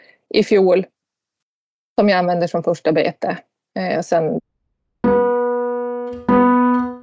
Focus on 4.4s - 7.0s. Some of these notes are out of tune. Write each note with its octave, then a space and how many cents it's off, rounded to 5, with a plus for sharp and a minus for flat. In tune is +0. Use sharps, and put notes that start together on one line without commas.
B3 -25
B3 +0